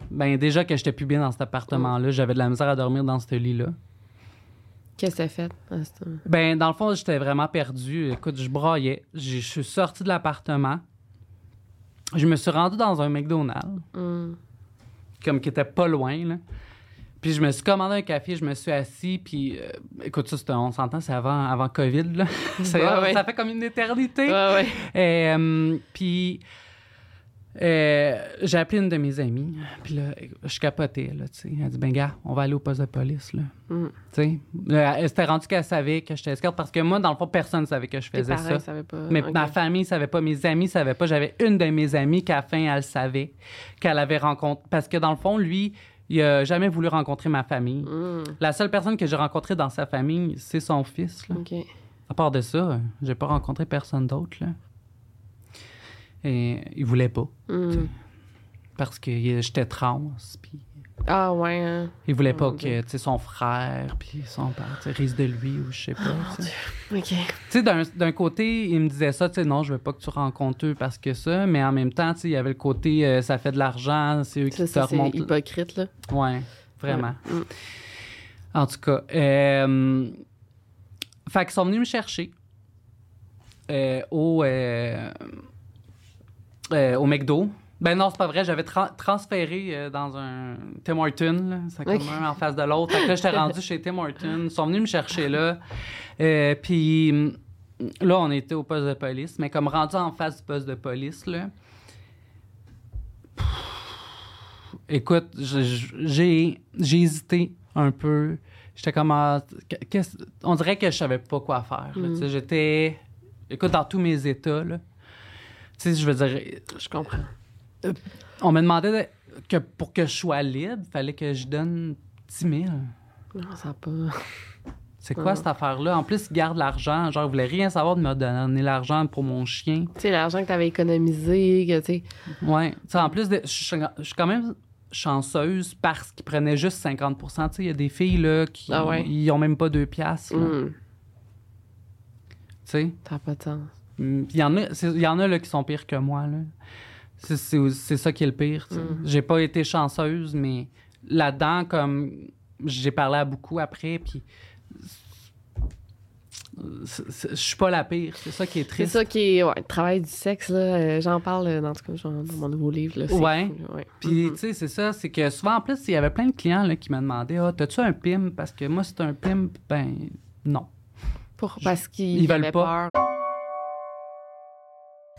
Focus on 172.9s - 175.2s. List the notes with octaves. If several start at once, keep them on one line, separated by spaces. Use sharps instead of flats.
D5 F#5 C6 C#6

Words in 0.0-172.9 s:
Ben déjà que j'étais plus bien dans cet appartement-là, j'avais de la misère à dormir dans ce lit-là. Qu'est-ce que t'as fait? Ben, dans le fond, j'étais vraiment perdu. Écoute, je braillais. J'ai- Je suis sorti de l'appartement. Je me suis rendu dans un McDonald's, Hum. Comme qui était pas loin, là. Puis je me suis commandé un café, je me suis assis, puis euh, écoute, ça, c'était- on s'entend, c'est avant, avant COVID, là. Ouais, ouais. Ça fait comme une éternité. Ouais. Et, euh, puis euh, j'ai appelé une de mes amies, puis là, je capotais, là, tu sais. Elle dit, ben gars, on va aller au poste de police, là. Hum. Tu sais, elle s'était rendue qu'elle savait que j'étais escorte parce que moi, dans le fond, personne ne savait que je faisais parents, ça. pas. Mais ma famille savait pas, mes amis savaient pas. J'avais une de mes amies qu'à la fin, elle savait qu'elle avait rencontré. Parce que dans le fond, lui, il a jamais voulu rencontrer ma famille. Hum. La seule personne que j'ai rencontrée dans sa famille, c'est son fils. Là. Ok. À part de ça, j'ai pas rencontré personne d'autre. là. Et il voulait pas. Hum. Parce que j'étais trans. Puis Ah, ouais. hein. il voulait pas Oh, mon Dieu. que tu sais, son frère puis son père risque de lui ou je sais pas. sais. Ok. D'un, côté, il me disait ça, tu sais, non, je veux pas que tu rencontres eux parce que ça, mais en même temps, tu sais, il y avait le côté, euh, ça fait de l'argent, c'est eux qui Ça, te ça, c'est remontent. hypocrite, là. Ouais, vraiment. Ouais. Mm. En tout cas, euh, fait qu'ils sont venus me chercher euh, au, euh, au McDo. Ben non, c'est pas vrai, j'avais tra- transféré euh, dans un Tim Hortons, là, c'est comme un en face de l'autre. Fait que là, j'étais rendu chez Tim Hortons. Ils sont venus me chercher là. Euh, Puis hum, là, on était au poste de police, mais comme rendu en face du poste de police, là, Écoute, j'ai j'ai hésité un peu. J'étais comme ah, on dirait que je savais pas quoi faire. Mm. J'étais écoute dans tous mes états là. Tu sais, je veux dire Je comprends. on me demandait de- que pour que je sois libre, fallait que je donne 10 000. Non, ça pas. C'est quoi Ah. cette affaire-là? En plus, ils gardent l'argent. Genre, ils voulaient rien savoir de me donner l'argent pour mon chien. Tu sais, l'argent que t'avais économisé, que, tu sais. Ouais. Tu sais, en plus, je suis quand même chanceuse parce qu'ils prenaient juste 50 Tu sais, il y a des filles, là, qui Ah ouais. ils ont même pas deux piastres. là. hum. sais? N'a pas de sens. Il y en a, c'est- y en a là, qui sont pires que moi. C'est, c'est, c'est ça qui est le pire. tu. Mm. J'ai pas été chanceuse, mais là-dedans, comme j'ai parlé à beaucoup après, puis c'est- c'est- je suis pas la pire. C'est ça qui est C'est triste. ça qui est, ouais, le travail du sexe, là. euh, J'en parle, euh, dans, tout cas, dans mon nouveau livre, là. c'est Ouais. Puis, Mhm. tu sais, c'est ça, c'est que souvent, en plus, il y avait plein de clients là, qui me demandaient Ah, t'as-tu un PIM Parce que moi, c'est un PIM, ben, non. Pour, parce qu'ils Ils veulent pas.